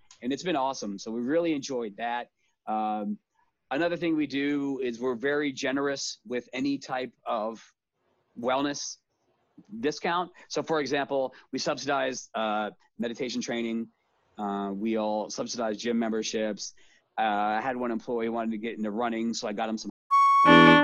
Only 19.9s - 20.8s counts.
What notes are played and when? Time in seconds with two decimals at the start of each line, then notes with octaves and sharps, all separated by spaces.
20.11 C#6
20.47 E2 D4